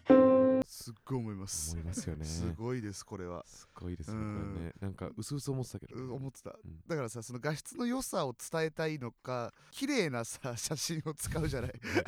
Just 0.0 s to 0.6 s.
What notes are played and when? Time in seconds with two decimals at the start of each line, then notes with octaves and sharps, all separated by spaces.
0.10 C4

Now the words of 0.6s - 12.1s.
すっごい思います。思いますよね。すごいですこれは。すごいですねこうん。れね。なんか薄々思ってたけどね、う思ってた、んだからさその画質の良さを伝えたいのか綺麗なさ写真を使うじゃない。